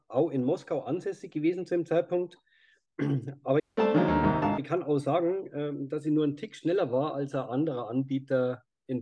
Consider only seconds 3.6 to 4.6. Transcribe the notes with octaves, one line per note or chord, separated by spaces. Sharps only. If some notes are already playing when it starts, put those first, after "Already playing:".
A3 C4 A4 C5 D5 A5
D3 D#3 F3 F#3 G#3 A#3
D#2 D3
C2 G#2 D#3
G#1 D3 F5 A5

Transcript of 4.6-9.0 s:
ich kann auch sagen, ähm, dass ich nur einen Tick schneller war als ein anderer Anbieter in